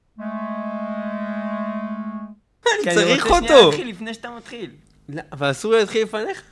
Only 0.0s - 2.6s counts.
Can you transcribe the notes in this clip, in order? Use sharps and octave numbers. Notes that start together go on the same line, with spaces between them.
G#3 A3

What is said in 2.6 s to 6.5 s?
כי אני צריך רוצה שנייה אותו. להתחיל לפני שאתה מתחיל. לא, אבל אסור לי להתחיל לפניך.